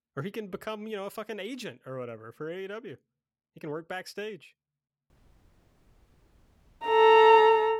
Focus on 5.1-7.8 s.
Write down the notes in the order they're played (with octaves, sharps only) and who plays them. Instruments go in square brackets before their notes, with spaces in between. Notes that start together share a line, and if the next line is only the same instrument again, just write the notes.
[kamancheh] A4 A#5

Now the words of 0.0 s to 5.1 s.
Or he can become, you know, a fucking agent or whatever for AEW. He can work backstage.